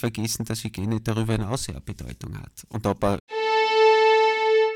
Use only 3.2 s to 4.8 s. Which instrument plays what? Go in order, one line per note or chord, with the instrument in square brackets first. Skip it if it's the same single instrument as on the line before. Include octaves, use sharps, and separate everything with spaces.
[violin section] A4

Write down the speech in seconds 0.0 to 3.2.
vergessen, dass Hygiene darüber hinaus ja Bedeutung hat. Und ob er